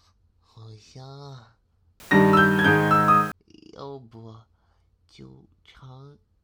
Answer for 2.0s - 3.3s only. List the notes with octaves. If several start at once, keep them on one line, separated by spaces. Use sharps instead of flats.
G2 D#3 G3 A#6
E6
G6
G#6
G#2 D#3 G#3 D#4 G6
E6
D#6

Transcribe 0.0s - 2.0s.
好香啊，